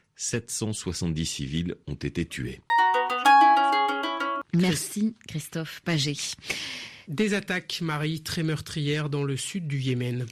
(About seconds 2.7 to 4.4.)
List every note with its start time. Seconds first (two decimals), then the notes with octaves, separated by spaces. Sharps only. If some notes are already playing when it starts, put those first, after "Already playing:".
Already playing: A#5
2.78 F#4
2.94 B3
3.10 B3
3.25 C#4 G#5
3.41 E4
3.57 C#4
3.72 G#4
3.89 C#4
4.03 E4
4.20 C#4